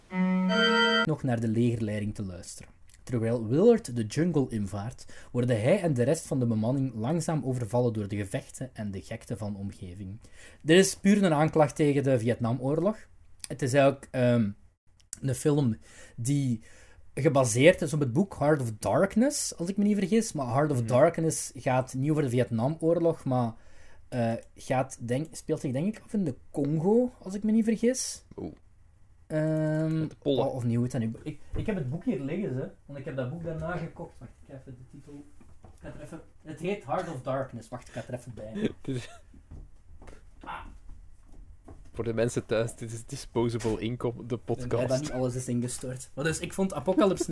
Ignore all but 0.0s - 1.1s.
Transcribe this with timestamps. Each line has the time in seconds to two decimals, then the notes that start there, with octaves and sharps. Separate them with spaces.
0.10 F#3
0.50 A3 A#4 E5 G6